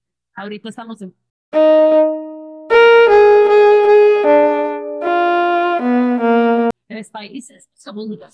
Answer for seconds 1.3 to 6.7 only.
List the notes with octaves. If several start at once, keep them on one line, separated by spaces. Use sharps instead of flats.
D#4
A#4
G#4
G#4
G#4
D4
F4
B3
A#3